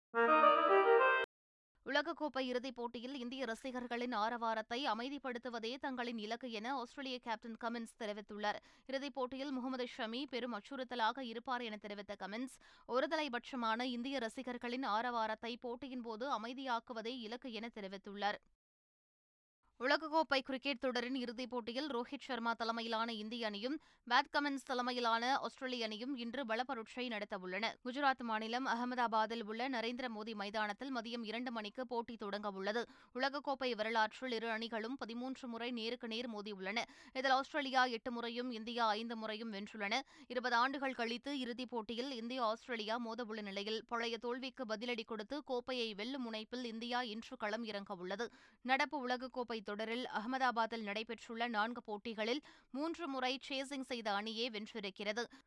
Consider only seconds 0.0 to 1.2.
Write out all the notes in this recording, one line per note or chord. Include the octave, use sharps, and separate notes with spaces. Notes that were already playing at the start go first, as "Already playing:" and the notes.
A#3
D#4
D5
E4
G4
A#4
C5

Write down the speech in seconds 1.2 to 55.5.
உலகக்கோப்பை இறுதிப் போட்டியில் இந்திய ரசிகர்களின் ஆரவாரத்தை அமைதிப்படுத்துவதே தங்களின் இலக்கு என ஆஸ்திரேலிய கேப்டன் கமின்ஸ் தெரிவித்துள்ளார். இறுதிப் போட்டியில் முகமது ஷமி பெரும் அச்சுறுத்தலாக இருப்பார் என தெரிவித்த கமின்ஸ் ஒருதலைபட்சமான இந்திய ரசிகர்களின் ஆரவாரத்தை போட்டியின் போது அமைதியாக்குவதே இலக்கு என தெரிவித்துள்ளார். உலகக்கோப்பை கிரிக்கெட் தொடரின் இறுதிப் போட்டியில் ரோஹித் சர்மா தலைமையிலான இந்திய அணியும் பேட் கமின்ஸ் தலைமையிலான ஆஸ்திரேலிய அணியும் இன்று பலப்பரட்சை நடத்தவுள்ளன. குஜராத் மாநிலம் அகமதாபாத்தில் உள்ள நரேந்திர மோடி மைதானத்தில் மதியம் இரண்டு மணிக்கு போட்டி தொடங்கவுள்ளது உலகக்கோப்பை வரலாற்றில் இரு அணிகளும் பதிமூன்று முறை நேருக்கு நேர் மோதியுள்ளன இதில் ஆஸ்திரேலியா எட்டு முறையும் இந்தியா ஐந்து முறையும் வென்றுள்ளன. இருபது ஆண்டுகள் கழித்து இறுதிப் போட்டியில் இந்தியா ஆஸ்திரேலியா மோதவுள்ள நிலையில் பழைய தோல்விக்கு பதிலடி கொடுத்து கோப்பையை வெல்லும் முனைப்பில் இந்தியா இன்று களம் இறங்கவுள்ளது நடப்பு உலகக்கோப்பை தொடரில் அகமதாபாத்தில் நடைபெற்றுள்ள நான்கு போட்டிகளில் மூன்று முறை சேசிங் செய்த அணியே வென்றிருக்கிறது.